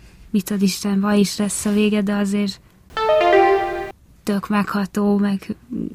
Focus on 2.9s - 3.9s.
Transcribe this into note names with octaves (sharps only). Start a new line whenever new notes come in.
A4
D#5
F4
G4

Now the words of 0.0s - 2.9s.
mit ad Isten, baj is lesz a vége, de azért